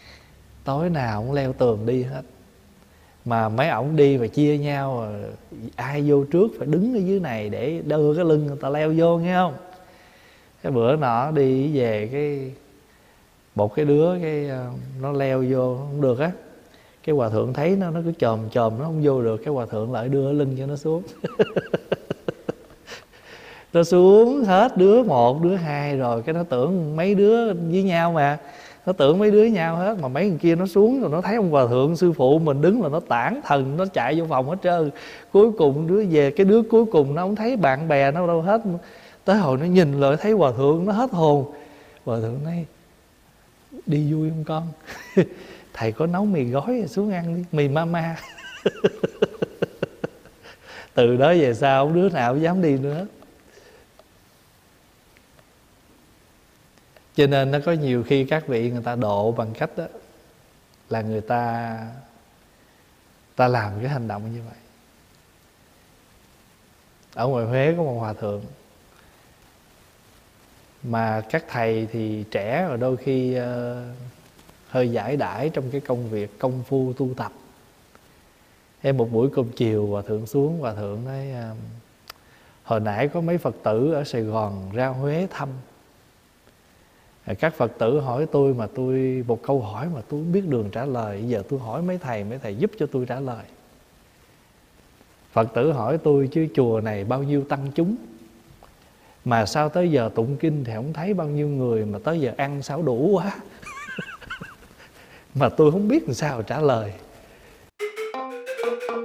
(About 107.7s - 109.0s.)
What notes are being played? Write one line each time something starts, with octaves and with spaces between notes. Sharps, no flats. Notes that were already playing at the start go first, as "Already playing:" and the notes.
G#4
A4
C4
B4
C5
A#4
A#3 B4
B4
A#3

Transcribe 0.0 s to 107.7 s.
Tối nào cũng leo tường đi hết mà mấy ổng đi và chia nhau ai vô trước phải đứng ở dưới này để đưa cái lưng người ta leo vô, nghe không? Cái bữa nọ đi về cái một cái đứa cái ờ, nó leo vô, không được á. Cái hòa thượng thấy nó nó cứ chồm chồm, nó không vô được, cái hòa thượng lại đưa lưng cho nó xuống. Nó xuống hết đứa một, đứa hai rồi, cái nó tưởng mấy đứa với nhau mà nó tưởng mấy đứa nhau hết, mà mấy người kia nó xuống rồi nó thấy ông hòa thượng sư phụ mình đứng là nó tản thần, nó chạy vô phòng hết trơn. Cuối cùng đứa về, cái đứa cuối cùng nó không thấy bạn bè nó đâu hết. Tới hồi nó nhìn lại thấy hòa thượng nó hết hồn. Hòa thượng nói, đi vui không con? Thầy có nấu mì gói xuống ăn đi, mì mama từ đó về sau đứa nào dám đi nữa. Cho nên nó có nhiều khi các vị người ta độ bằng cách đó là người ta ta làm cái hành động như vậy. Ở ngoài huế có một hòa thượng mà các thầy thì trẻ rồi đôi khi uh, hơi giải đãi trong cái công việc công phu tu tập. Em một buổi cơm chiều hòa thượng xuống hòa thượng nói uh, hồi nãy có mấy phật tử ở sài gòn ra huế thăm các phật tử hỏi tôi mà tôi, một câu hỏi mà tôi không biết đường trả lời. Giờ tôi hỏi mấy thầy mấy thầy giúp cho tôi trả lời. Phật tử hỏi tôi, chứ chùa này bao nhiêu tăng chúng? Mà sao tới giờ tụng kinh thì không thấy bao nhiêu người mà tới giờ ăn sao đủ quá? Mà tôi không biết làm sao trả lời.